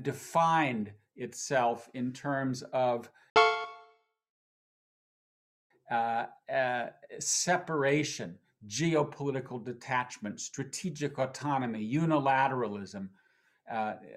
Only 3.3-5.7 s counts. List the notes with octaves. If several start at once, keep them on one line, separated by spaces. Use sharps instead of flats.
A4 F5 C#6